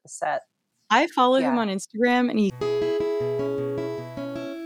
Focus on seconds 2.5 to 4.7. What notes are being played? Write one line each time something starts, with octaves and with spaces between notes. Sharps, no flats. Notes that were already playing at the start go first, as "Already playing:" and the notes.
Already playing: B2
E4 G#4
E4
E4
B2
C#4
B2
E4
B2
C#4
E4